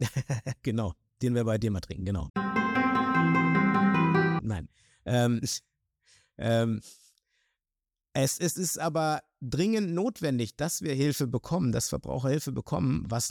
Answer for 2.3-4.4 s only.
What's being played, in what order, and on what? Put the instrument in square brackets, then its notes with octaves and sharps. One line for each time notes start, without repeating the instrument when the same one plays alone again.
[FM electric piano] G3 [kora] C4
[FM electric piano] A3 [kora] C5
[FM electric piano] B3 [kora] C4
[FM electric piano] A3 [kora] C4
[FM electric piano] E3 [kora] C5
[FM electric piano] E3 [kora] C5
[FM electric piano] G3 [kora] C4
[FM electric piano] G3 [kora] C4
[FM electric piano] E3 [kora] B4
[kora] G4